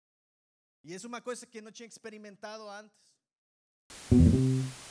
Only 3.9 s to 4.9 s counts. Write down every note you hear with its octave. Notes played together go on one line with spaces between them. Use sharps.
B2
E2
A2
C3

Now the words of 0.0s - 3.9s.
E é uma coisa que não tinha experimentado antes.